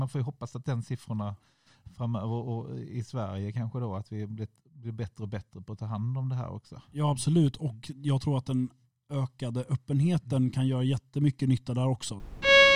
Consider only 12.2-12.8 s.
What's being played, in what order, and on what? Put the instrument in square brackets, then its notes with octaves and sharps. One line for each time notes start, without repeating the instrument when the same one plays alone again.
[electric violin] C#5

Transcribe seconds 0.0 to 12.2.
man får ju hoppas att den siffrorna framöver och i Sverige kanske då att vi blir, blir bättre och bättre på att ta hand om det här också. ja, absolut. Och jag tror att den ökade öppenheten kan göra jättemycket nytta där också.